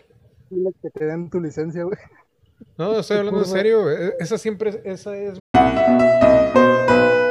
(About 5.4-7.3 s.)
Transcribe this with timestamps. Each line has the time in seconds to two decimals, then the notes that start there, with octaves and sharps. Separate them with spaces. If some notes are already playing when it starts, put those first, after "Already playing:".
5.54 C2 F#5
5.77 E5
5.87 B2
5.99 E5
6.21 C2 D#5
6.54 B2 C5
6.88 B1 B4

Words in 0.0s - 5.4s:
Dile que te den tu licencia, güey. No, estoy hablando en serio, güey. E- Esa siempre, es- esa es